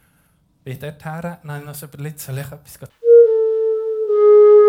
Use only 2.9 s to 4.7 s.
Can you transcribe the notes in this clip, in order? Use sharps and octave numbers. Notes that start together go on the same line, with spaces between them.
A#4
A4
G#4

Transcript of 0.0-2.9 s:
Bin dort her, dann habe ich so überlegt, soll ich etwas